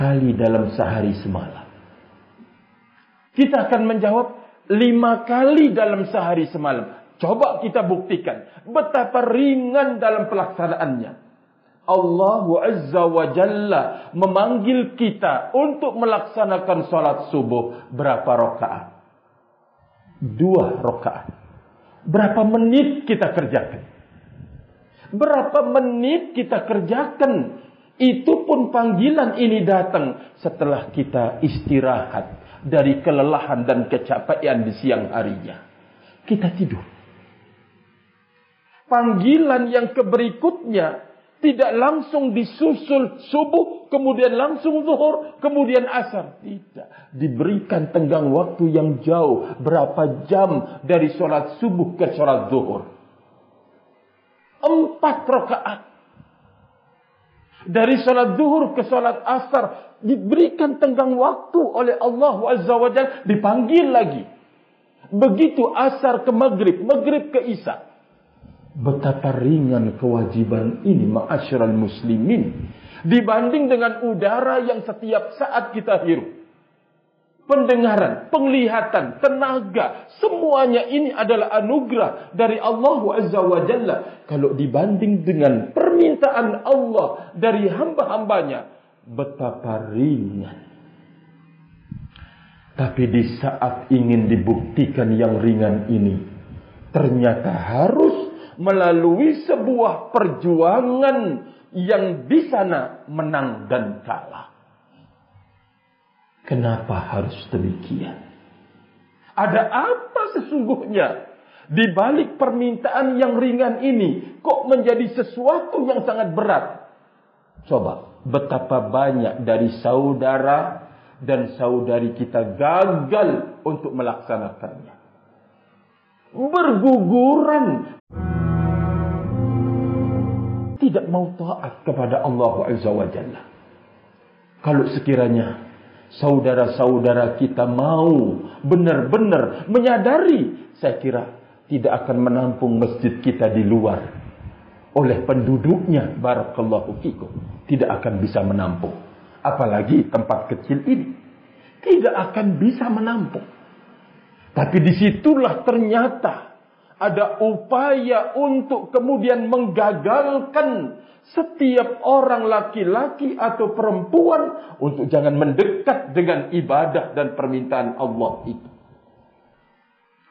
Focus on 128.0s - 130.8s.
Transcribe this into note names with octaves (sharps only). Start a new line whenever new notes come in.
E2 A#2 E3 F#3
G1 F#2 A#2 C4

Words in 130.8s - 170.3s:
tidak mau taat kepada Allah Azza wa Jalla. Kalau sekiranya saudara-saudara kita mau benar-benar menyadari, saya kira tidak akan menampung masjid kita di luar oleh penduduknya barakallahu fikum tidak akan bisa menampung apalagi tempat kecil ini tidak akan bisa menampung. Tapi disitulah ternyata ada upaya untuk kemudian menggagalkan setiap orang laki-laki atau perempuan untuk jangan mendekat dengan ibadah dan permintaan Allah itu.